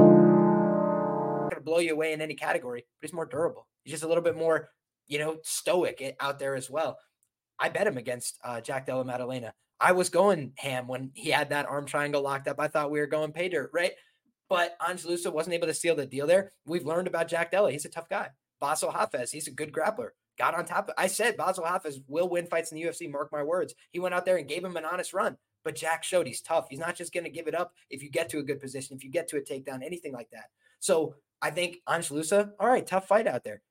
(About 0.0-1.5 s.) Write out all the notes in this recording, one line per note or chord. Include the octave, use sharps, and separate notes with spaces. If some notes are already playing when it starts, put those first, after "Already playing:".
Already playing: D3 F3 G#3 D#4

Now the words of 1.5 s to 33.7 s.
going to blow you away in any category, but he's more durable. He's just a little bit more, you know, stoic out there as well. I bet him against uh, Jack Della Maddalena. I was going ham when he had that arm triangle locked up. I thought we were going pay dirt, right? But Ange Loosa wasn't able to seal the deal there. We've learned about Jack Della. He's a tough guy. Bassil Hafez, he's a good grappler. Got on top of I said Bassil Hafez will win fights in the UFC. Mark my words. He went out there and gave him an honest run. But Jack showed he's tough. He's not just going to give it up if you get to a good position, if you get to a takedown, anything like that. So I think Ange Loosa, all right, tough fight out there.